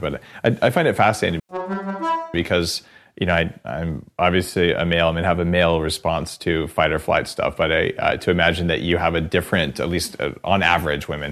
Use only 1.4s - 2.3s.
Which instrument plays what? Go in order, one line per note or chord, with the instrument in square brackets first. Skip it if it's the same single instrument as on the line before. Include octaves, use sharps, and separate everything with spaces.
[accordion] F#3
G3
G3
E4